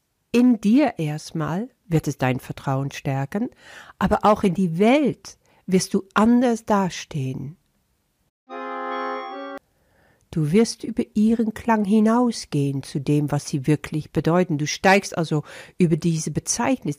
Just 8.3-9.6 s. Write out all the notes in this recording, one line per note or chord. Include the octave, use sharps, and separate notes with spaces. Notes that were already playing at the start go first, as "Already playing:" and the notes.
C4 F4 G#4 D#6
C#6
C#4 G4